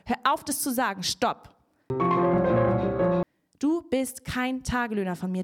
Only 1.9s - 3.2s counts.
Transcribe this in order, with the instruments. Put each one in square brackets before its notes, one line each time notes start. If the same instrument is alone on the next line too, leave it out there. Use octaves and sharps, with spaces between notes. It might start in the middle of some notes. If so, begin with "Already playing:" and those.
Already playing: [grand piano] C3
F3 C#6
C6
F3
C#5
C2 C#5
C5
A#2
C#5
C2
G3
F3 C#5